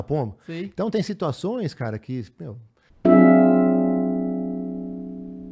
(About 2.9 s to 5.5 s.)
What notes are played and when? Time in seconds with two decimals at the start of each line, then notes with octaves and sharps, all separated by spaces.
3.05 F#3 C4 D4 F4 G#4 E5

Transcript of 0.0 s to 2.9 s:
pomba? Sim. Então tem situações, cara, que, meu,